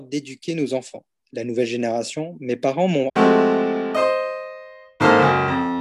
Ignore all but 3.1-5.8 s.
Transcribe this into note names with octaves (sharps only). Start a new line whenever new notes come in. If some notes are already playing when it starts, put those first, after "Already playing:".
C3 F3 G#3 A3 F#4
C5 D#5
A1 G#2 A#3 A4 C5 F6
C#2 F#2
F2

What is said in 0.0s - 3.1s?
d'éduquer nos enfants. La nouvelle génération, mes parents m'ont